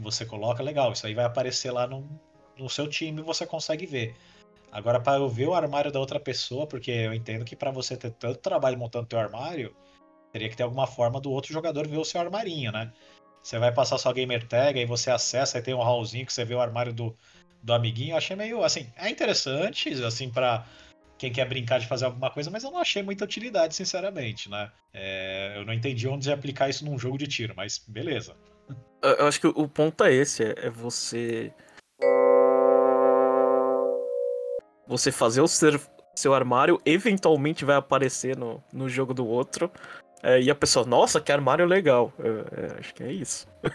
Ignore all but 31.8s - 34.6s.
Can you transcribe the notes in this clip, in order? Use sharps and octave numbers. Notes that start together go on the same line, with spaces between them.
C3 B4 C#5